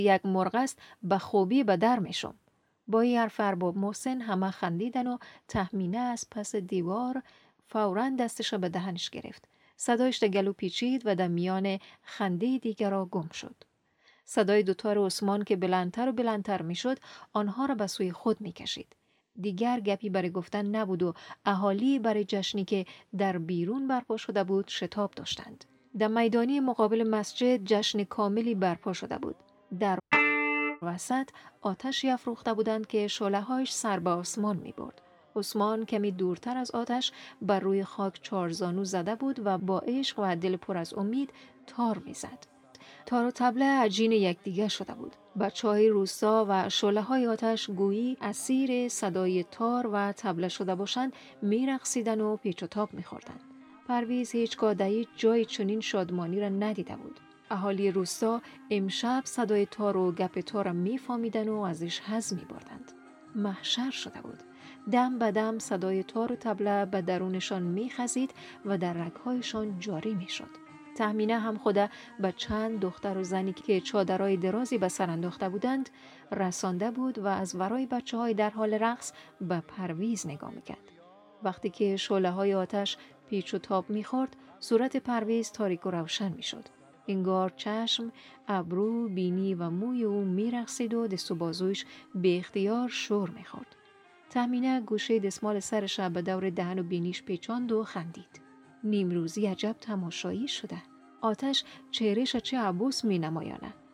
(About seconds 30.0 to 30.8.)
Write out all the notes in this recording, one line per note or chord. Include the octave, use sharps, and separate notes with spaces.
D4 A4